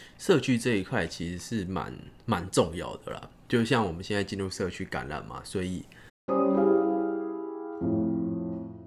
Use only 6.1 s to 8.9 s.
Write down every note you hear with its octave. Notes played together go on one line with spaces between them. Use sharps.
G3 C#4 C5 D5 D#6
E4 G4 G#4 F5
F2 A2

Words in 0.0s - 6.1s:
社区这一块其实是蛮蛮重要的啦。就像我们现在进入社区感染嘛，所以